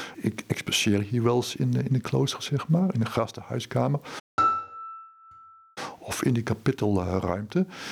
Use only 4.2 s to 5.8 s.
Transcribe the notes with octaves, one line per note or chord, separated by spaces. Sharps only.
E6